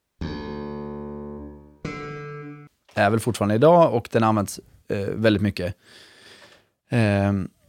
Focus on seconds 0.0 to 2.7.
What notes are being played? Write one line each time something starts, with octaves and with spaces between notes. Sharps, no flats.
D2
D3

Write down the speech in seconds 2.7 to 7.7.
är väl fortfarande idag och den används eh, väldigt mycket. Ehm,